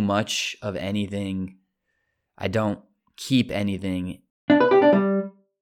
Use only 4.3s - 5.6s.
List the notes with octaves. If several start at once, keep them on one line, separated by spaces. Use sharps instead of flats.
D4
B4
G4
D4
G3